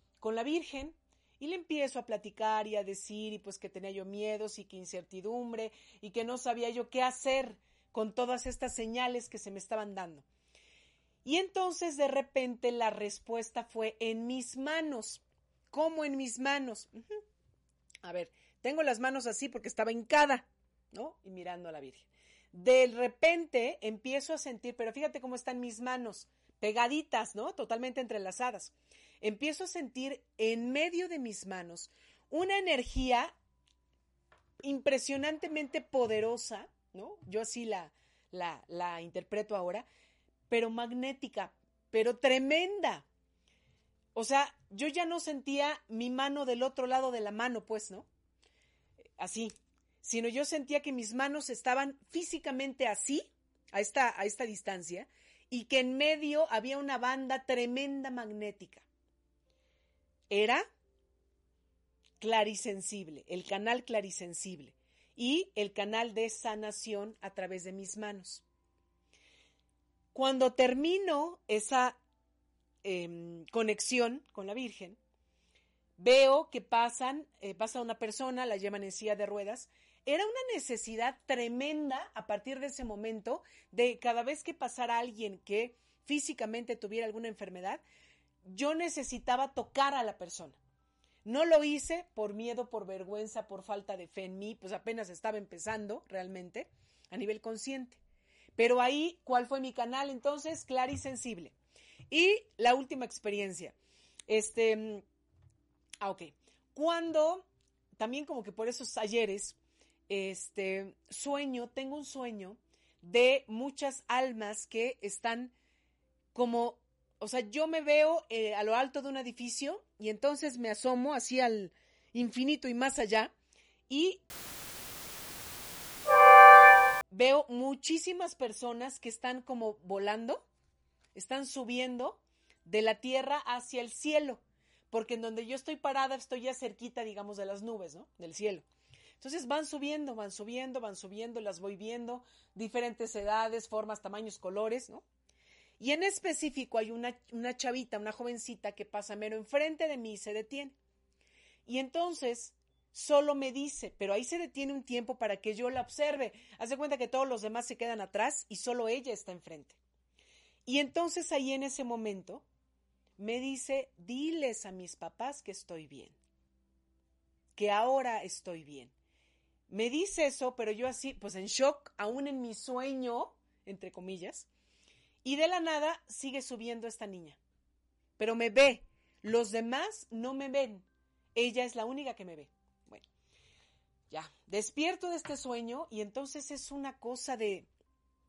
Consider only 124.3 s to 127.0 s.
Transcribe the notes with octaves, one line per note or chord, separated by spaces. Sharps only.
B4 C5 D5 G5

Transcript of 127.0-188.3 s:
veo muchísimas personas que están como volando, están subiendo de la tierra hacia el cielo, porque en donde yo estoy parada estoy ya cerquita, digamos, de las nubes, ¿no? Del cielo. Entonces van subiendo, van subiendo, van subiendo, las voy viendo, diferentes edades, formas, tamaños, colores, ¿no? Y en específico hay una, una chavita, una jovencita que pasa mero enfrente de mí y se detiene. Y entonces solo me dice, pero ahí se detiene un tiempo para que yo la observe. Hace cuenta que todos los demás se quedan atrás y solo ella está enfrente. Y entonces ahí en ese momento me dice, diles a mis papás que estoy bien, que ahora estoy bien. Me dice eso, pero yo así, pues en shock, aún en mi sueño, entre comillas, y de la nada sigue subiendo esta niña. Pero me ve, los demás no me ven, ella es la única que me ve. Bueno, ya, despierto de este sueño y entonces es una cosa de,